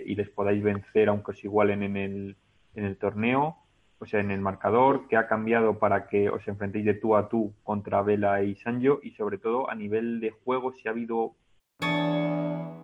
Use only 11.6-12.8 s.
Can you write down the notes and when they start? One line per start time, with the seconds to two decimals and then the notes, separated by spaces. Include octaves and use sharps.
11.82 E2 E3 D4 C#5 A5 D#6